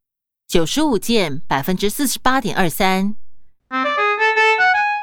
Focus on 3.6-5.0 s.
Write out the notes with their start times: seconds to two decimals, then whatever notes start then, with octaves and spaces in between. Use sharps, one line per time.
3.72 C4
3.85 D5
3.98 G#4
4.19 A4
4.37 A4
4.59 F#5
4.74 G#5